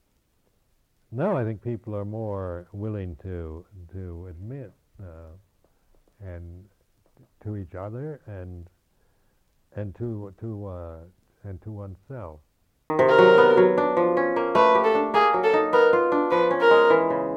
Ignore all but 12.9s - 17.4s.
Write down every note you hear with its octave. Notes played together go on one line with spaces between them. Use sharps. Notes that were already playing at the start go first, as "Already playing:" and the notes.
Already playing: D#3 D#4
C3
A#4
F#3
B3
F#3
D4
F3
C#4
A#3
A3 B4
G4
A4
D4
A#3 G#4
F#3
A4
D#4
B3 A#4
F4
D4
F3 B4
C#4
A#4
G#3
E3
C#3